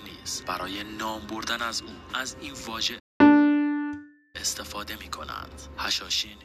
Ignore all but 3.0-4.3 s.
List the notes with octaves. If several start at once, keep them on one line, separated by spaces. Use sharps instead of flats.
D4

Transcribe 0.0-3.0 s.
نیز برای نام بردن از او از این واژه